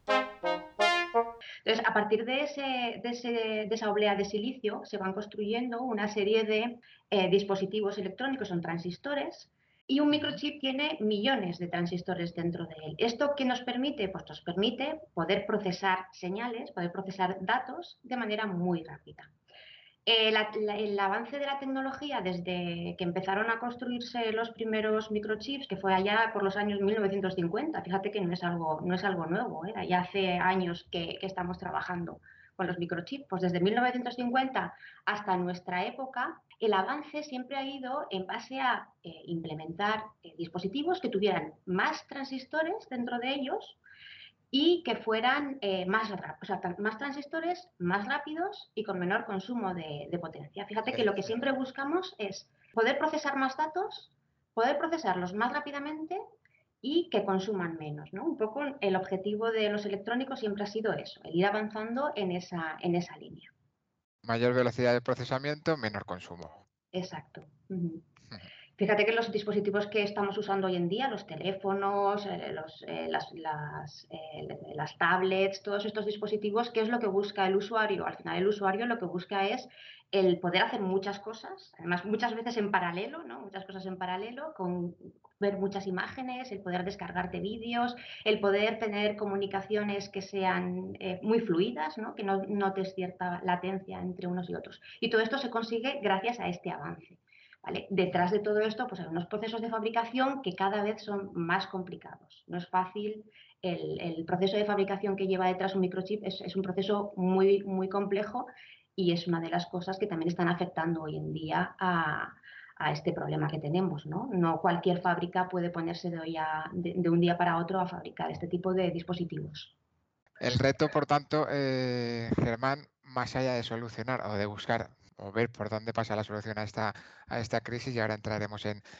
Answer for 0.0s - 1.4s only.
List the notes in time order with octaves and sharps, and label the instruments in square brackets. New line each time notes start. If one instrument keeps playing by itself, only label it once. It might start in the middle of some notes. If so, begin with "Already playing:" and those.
[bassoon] G#3 [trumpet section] C4
[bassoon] F3 [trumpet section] D#4
[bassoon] G#3 [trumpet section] F4
[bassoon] A#3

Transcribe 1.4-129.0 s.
Entonces, a partir de, ese, de, ese, de, esa oblea de silicio se van construyendo una serie de eh, dispositivos electrónicos, son transistores, y un microchip tiene millones de transistores dentro de él. ¿Esto qué nos permite? Pues nos permite poder procesar señales, poder procesar datos de manera muy rápida. Eh, el avance de la tecnología desde que empezaron a construirse los primeros microchips, que fue allá por los años 1950, fíjate que no es algo, no es algo nuevo, ¿eh? ya hace años que estamos trabajando con los microchips. Pues desde 1950 hasta nuestra época, el avance siempre ha ido en base a eh, implementar eh, dispositivos que tuvieran más transistores dentro de ellos y que fueran eh, más, o sea, más transistores, más rápidos y con menor consumo de, potencia. Fíjate que lo que siempre buscamos es poder procesar más datos, poder procesarlos más rápidamente y que consuman menos. ¿no? Un poco el objetivo de los electrónicos siempre ha sido eso, el ir avanzando en esa línea. Mayor velocidad de procesamiento, menor consumo. Exacto. Uh -huh. Fíjate que los dispositivos que estamos usando hoy en día, los teléfonos, eh, eh, las, eh, las, tablets, todos estos dispositivos, ¿qué es lo que busca el usuario? Al final el usuario lo que busca es el poder hacer muchas cosas, además muchas veces en paralelo, ¿no? Muchas cosas en paralelo, con ver muchas imágenes, el poder descargarte vídeos, el poder tener comunicaciones que sean muy fluidas, ¿no? Que no notes cierta latencia entre unos y otros. Y todo esto se consigue gracias a este avance. Detrás de todo esto, pues hay unos procesos de fabricación que cada vez son más complicados. No es fácil. El, proceso de fabricación que lleva detrás un microchip es, un proceso muy, muy complejo y es una de las cosas que también están afectando hoy en día a, este problema que tenemos. ¿no? cualquier fábrica puede ponerse de, un día para otro a fabricar este tipo de dispositivos. El reto, por tanto, eh, Germán, más allá de solucionar o de buscar o ver por dónde pasa la solución a esta, a esta crisis y ahora entraremos en,